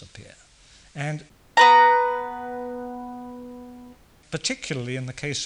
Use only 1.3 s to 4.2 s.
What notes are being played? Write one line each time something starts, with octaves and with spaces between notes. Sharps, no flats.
B3 B4 A#5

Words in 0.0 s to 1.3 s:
appear. And